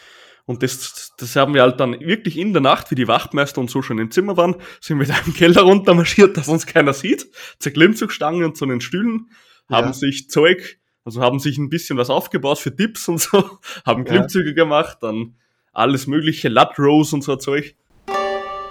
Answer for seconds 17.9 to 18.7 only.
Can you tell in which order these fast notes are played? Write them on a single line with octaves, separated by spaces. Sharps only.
G4 C#5 D5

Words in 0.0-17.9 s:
Und das, das haben wir halt dann wirklich in der Nacht, wie die Wachtmeister und so schon im Zimmer waren, sind wir da im Keller runtermarschiert, dass uns keiner sieht, zur Klimmzugstange und zu den Stühlen, ja. haben sich Zeug, also haben sich ein bisschen was aufgebaut für Dips und so, haben Klimmzüge ja. gemacht, dann alles mögliche, Lat Rose und so Zeug.